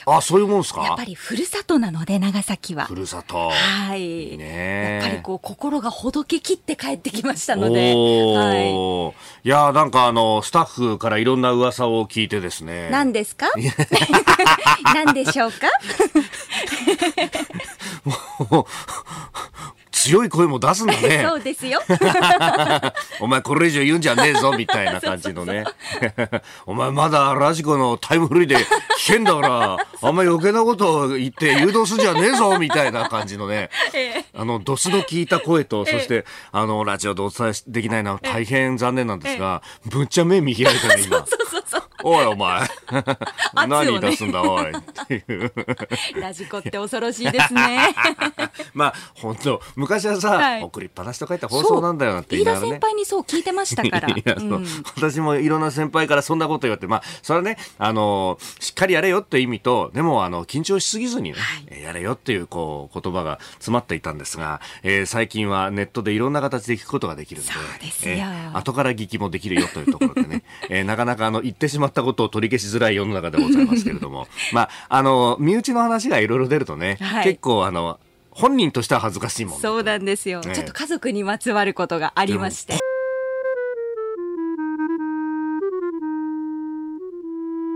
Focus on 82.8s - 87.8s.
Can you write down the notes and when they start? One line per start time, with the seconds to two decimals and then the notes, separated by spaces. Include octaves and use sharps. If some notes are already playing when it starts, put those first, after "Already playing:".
Already playing: C5
83.44 C5
83.55 B4
83.75 A#4
83.96 A4
84.16 F4
84.36 E4
84.57 D#4
84.78 D#4
84.88 E4
84.98 D#4
85.61 G4
85.71 F#4
85.81 F4
85.91 E4
86.00 D#4
86.99 F#4
87.11 F4
87.23 E4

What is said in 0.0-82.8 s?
あ、そういうもんですか？やっぱりふるさとなので、長崎は。ふるさと。はい。いいね。やっぱりこう、心がほどけきって帰ってきましたので。はい。いや、なんかあの、スタッフからいろんな噂を聞いてですですね。何ですか？何でしょうか？もう強い声も出すんだね。そうですよ。お前これ以上言うんじゃねえぞ、みたいな感じのね。お前まだラジコのタイムフリーで危険だから、あんま余計なことを言って誘導するんじゃねえぞ、みたいな感じのね。あの、ドスの効いた声と、そして、あの、ラジオでお伝えできないのは大変残念なんですが、ぶっちゃ目見開いたね、今。そうそうそう。おいお前。何出すんだおい。ラジコって恐ろしいですね。まあ本当昔はさ、はい、送りっぱなしとか言った放送なんだよなって言いながら、ね、先輩にそう聞いてましたから。うん、私もいろんな先輩からそんなこと言われて、まあそれはねあのしっかりやれよって意味とでもあの緊張しすぎずにね、はい、やれよっていうこう言葉が詰まっていたんですが、えー、最近はネットでいろんな形で聞くことができるんで、そうですよ、えー、後から聞きもできるよというところでね、えー、なかなかあの言ってしまったことを取り消しづらい世の中でございますけれども、 まああの身内の話がいろいろ出るとね、はい、結構あの本人としては恥ずかしいもん、そうなんですよ、ね、ちょっと家族にまつわることがありまして。